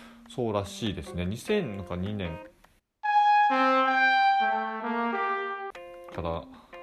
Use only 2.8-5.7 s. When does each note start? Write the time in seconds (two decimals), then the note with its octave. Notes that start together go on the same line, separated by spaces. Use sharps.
3.04 G#5
3.50 C4
3.87 G5
4.42 A3
4.82 A#3
5.13 G4